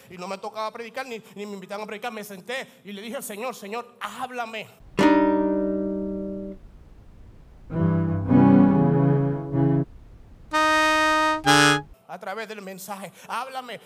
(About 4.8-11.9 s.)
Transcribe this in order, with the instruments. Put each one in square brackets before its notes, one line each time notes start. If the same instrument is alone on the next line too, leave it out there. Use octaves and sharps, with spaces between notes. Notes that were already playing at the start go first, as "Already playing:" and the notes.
[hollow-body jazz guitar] G3 D4 D#4
[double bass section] G2 E3
C3 E3 G3 B3 C#4
C#3 E3
C#3 E3
[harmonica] D#4
D3 G#4 G#5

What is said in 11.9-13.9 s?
a través del mensaje, háblame